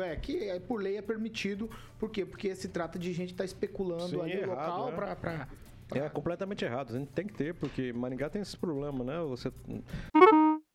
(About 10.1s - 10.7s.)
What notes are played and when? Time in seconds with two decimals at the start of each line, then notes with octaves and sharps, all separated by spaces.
10.15 D#4
10.21 F#4
10.26 A4
10.32 D#4